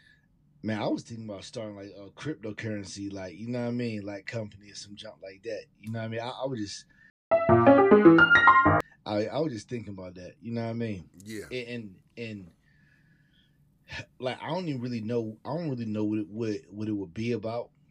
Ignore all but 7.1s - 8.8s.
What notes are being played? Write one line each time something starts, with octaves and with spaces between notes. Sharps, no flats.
E5
A#2
C#4
G4
G#3
E3
F6
A#6
C6
G#1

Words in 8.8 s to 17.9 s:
I I was just thinking about that. You know what I mean? Yeah. and and like I don't even really know. I don't really know what it would what it would be about,